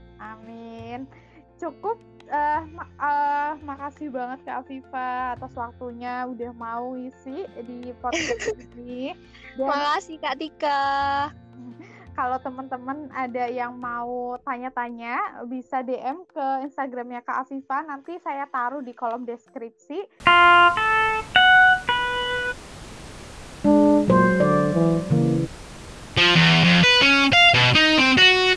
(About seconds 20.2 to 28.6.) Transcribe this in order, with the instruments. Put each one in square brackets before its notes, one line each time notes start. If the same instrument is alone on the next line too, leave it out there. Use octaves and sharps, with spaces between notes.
[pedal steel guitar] F4
A4
F#5
B4
[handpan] G#3 [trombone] D4
[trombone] A#2 [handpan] F#3 C5
[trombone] D3 [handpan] D5
[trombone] E3
[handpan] C#3 E3 [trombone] A#3
[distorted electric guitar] F3
E2
F2
B4
C#4
F5
B2
D#4
C4
F#4